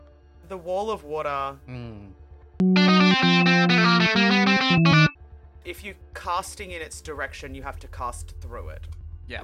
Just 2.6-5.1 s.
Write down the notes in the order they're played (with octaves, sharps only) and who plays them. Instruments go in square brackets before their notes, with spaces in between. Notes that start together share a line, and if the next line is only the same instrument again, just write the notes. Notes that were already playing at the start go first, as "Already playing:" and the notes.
Already playing: [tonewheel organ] F#3
[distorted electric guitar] D4
D#4
D4
C4
[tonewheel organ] F3 [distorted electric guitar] C4
[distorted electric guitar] C4
B3
A3
A#3
A3
[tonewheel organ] G3 [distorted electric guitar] A#3
[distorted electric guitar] B3
C4
C4
[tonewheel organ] F3
E3
[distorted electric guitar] C#4
[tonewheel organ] D#3 [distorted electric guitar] D4